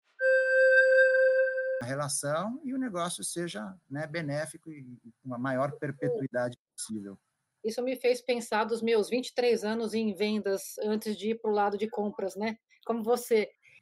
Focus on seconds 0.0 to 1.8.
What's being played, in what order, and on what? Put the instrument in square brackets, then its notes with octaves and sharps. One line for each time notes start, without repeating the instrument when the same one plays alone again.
[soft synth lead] C5 [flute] G6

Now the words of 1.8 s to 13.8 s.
relação e o negócio seja né, benéfico e com uma maior perpetuidade possível. Isso me fez pensar dos meus 23 anos em vendas antes de ir para o lado de compras, né? Como você